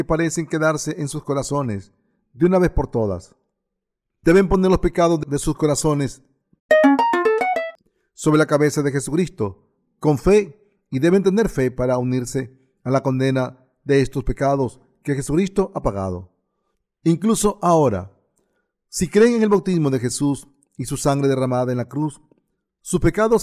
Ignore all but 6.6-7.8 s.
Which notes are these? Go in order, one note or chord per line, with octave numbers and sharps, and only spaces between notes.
D#5
C#4
A#5
F4
A4
F#5
E5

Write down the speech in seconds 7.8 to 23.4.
sobre la cabeza de Jesucristo con fe y deben tener fe para unirse a la condena de estos pecados que Jesucristo ha pagado. Incluso ahora, si creen en el bautismo de Jesús y su sangre derramada en la cruz, sus pecados